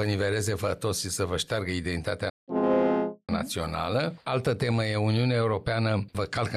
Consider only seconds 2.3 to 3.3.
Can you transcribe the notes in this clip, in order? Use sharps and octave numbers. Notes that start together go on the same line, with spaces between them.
B2 F3 G#3 C4